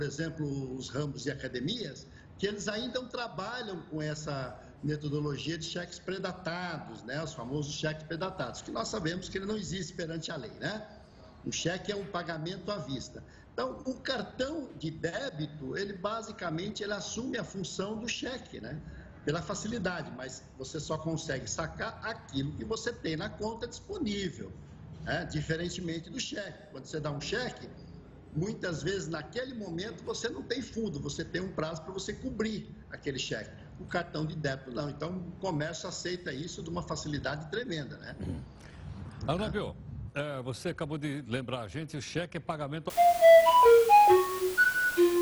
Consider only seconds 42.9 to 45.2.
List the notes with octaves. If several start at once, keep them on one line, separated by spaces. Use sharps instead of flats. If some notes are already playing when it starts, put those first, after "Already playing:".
F5
E5
B5
A#4
G#5
F#4
F#6
F4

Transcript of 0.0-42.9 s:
exemplo os ramos de academias, que eles ainda trabalham com essa metodologia de cheques predatados, né? os famosos cheques predatados, que nós sabemos que ele não existe perante a lei. Né? O cheque é um pagamento à vista. Então, o cartão de débito, ele basicamente ele assume a função do cheque, né? pela facilidade, mas você só consegue sacar aquilo que você tem na conta disponível, né? diferentemente do cheque. Quando você dá um cheque, muitas vezes naquele momento você não tem fundo, você tem um prazo para você cobrir aquele cheque. O cartão de débito não. Então o comércio aceita isso de uma facilidade tremenda, né? Arnabio, é, você acabou de lembrar a gente, o cheque é pagamento